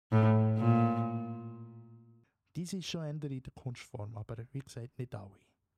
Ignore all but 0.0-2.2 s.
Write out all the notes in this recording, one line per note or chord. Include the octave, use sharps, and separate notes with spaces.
A2
A#2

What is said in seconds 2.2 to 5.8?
Die sind schon eher in der Kunstform, aber wie gesagt, nicht alle.